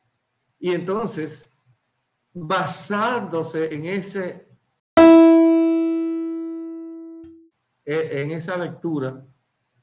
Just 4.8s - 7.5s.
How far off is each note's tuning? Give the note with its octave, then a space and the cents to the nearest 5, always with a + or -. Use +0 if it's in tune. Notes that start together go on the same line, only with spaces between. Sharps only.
E4 -5